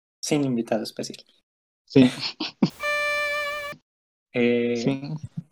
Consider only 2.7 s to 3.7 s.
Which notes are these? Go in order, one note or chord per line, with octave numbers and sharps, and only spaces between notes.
D5